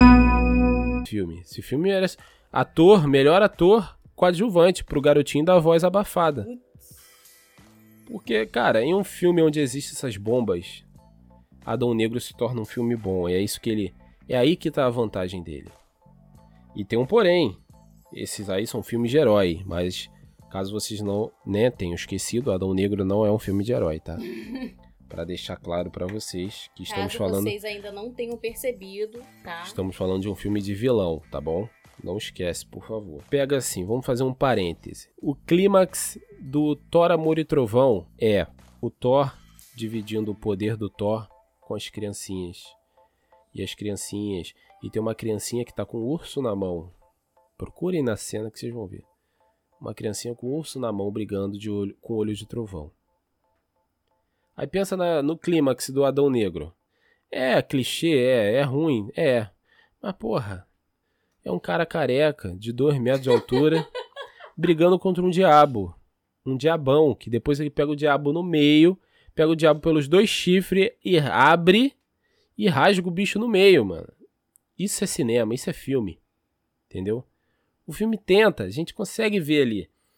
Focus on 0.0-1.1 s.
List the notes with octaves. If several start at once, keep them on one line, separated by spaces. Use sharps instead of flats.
A#1 B3 D#7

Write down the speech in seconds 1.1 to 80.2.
filme? Esse filme era ator, melhor ator coadjuvante pro garotinho da voz abafada. Porque, cara, em um filme onde existem essas bombas, Adão Negro se torna um filme bom. E é isso que ele. É aí que tá a vantagem dele. E tem um porém. Esses aí são filmes de herói, mas caso vocês não né, tenham esquecido, Adão Negro não é um filme de herói, tá? Pra deixar claro pra vocês que estamos Caso falando vocês ainda não tenham percebido, tá? Estamos falando de um filme de vilão, tá bom? Não esquece, por favor. Pega assim, vamos fazer um parêntese. O clímax do Thor Amor e Trovão é o Thor dividindo o poder do Thor com as criancinhas. E as criancinhas. E tem uma criancinha que tá com um urso na mão. Procurem na cena que vocês vão ver. Uma criancinha com um urso na mão brigando de olho, com olho de trovão. Aí pensa na- no clímax do Adão Negro. É clichê, é, é ruim, é. Mas porra, é um cara careca, de 2 metros de altura, brigando contra um diabo. Um diabão, que depois ele pega o diabo no meio, pega o diabo pelos dois chifres e abre e rasga o bicho no meio, mano. Isso é cinema, isso é filme. Entendeu? O filme tenta, a gente consegue ver ali.